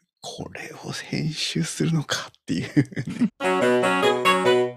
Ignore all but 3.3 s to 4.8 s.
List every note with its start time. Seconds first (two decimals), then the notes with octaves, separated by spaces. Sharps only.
3.40 F#3 C#4
3.61 B2
3.82 F#3 C#4
4.02 B2 G#4
4.24 F#3 C#4 C#5
4.45 B2 B4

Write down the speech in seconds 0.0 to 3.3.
これを編集するのかっていう、